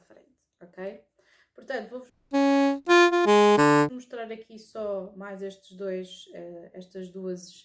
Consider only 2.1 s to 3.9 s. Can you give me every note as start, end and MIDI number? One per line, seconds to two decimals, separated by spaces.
2.33 2.72 61
2.89 3.06 65
3.11 3.26 65
3.26 3.56 56
3.58 3.83 50